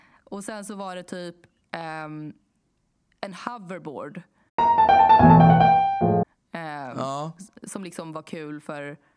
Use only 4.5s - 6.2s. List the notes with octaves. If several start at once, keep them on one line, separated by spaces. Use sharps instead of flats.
A#5
A5
G5
A5
A5
B1 A2 E3 G#5
A5
G5
F#5
G5
A2 F3 G#3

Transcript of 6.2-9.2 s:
ehm, Ja. som liksom var kul för,